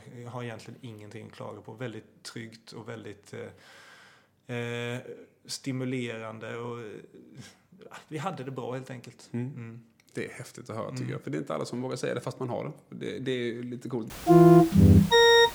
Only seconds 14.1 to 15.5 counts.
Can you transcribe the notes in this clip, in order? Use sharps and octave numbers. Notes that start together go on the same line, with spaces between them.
E3 F4
E2 G2
A#4 A#6